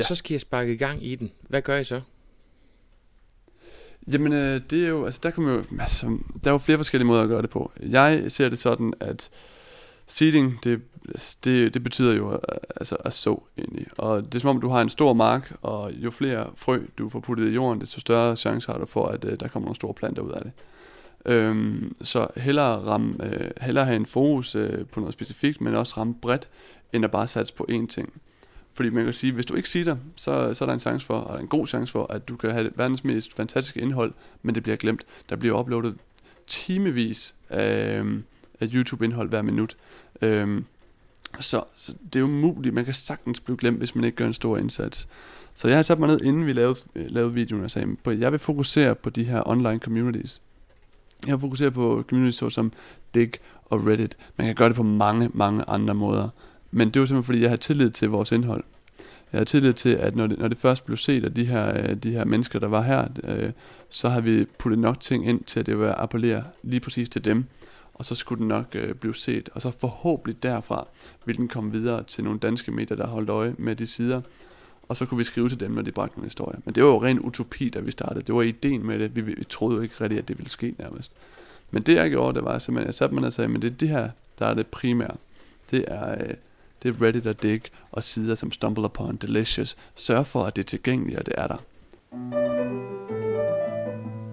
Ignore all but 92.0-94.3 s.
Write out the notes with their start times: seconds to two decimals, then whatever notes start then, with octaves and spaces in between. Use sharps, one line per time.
92.12 B2
92.32 B2 D5
92.45 D5
92.52 B2
92.58 B4
92.70 G3
92.89 G3
93.08 A2 A4
93.21 A4
93.28 G3
93.35 D5
93.47 E3 D5
93.60 E5
93.66 A2 D5
93.85 A2 B4
94.04 A2